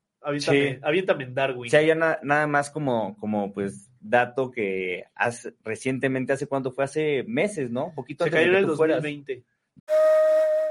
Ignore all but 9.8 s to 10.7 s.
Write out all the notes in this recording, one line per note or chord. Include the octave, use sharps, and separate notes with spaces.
D#5